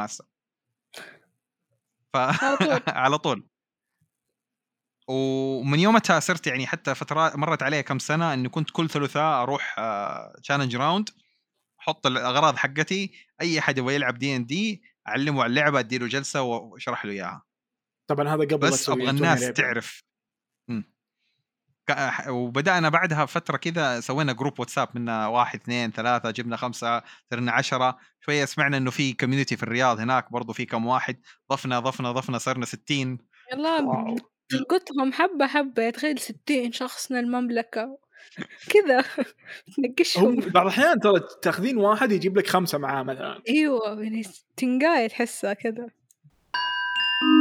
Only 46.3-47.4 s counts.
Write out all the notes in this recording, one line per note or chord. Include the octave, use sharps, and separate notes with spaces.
B5 G6 G#6
A6 F7
C4 D#4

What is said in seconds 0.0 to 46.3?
master ف على طول. ومن يومتها صرت يعني حتى فترات مرت علي كم سنة إني كنت كل ثلاثاء أروح Challenge Round أحط الأغراض حقتي أي أحد يبغى يلعب دي ان دي أعلمه على اللعبة أديله جلسة وأشرح له إياها. طبعا هذا قبل بس أبغى الناس تعرف. وبدأنا بعدها فتره كذا سوينا group واتساب منا واحد اثنين ثلاثة جبنا خمسة صرنا عشرة. شوية سمعنا إنه في community في الرياض هناك برضو في كم واحد. ضفنا ضفنا ضفنا صرنا 60 يلا تلقطهم حبة حبة تخيل 60 شخص من المملكة. كذا. تنقشهم بعض الأحيان ترى تاخذين واحد يجيب لك خمسة معاه مثلا. إيوه يعني تنقاية تحسها كذا.